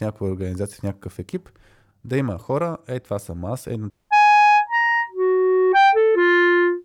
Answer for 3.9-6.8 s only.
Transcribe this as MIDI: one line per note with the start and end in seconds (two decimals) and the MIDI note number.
4.12 4.59 80
4.70 5.02 82
5.11 5.70 66
5.74 5.90 79
5.95 6.14 69
6.16 6.74 65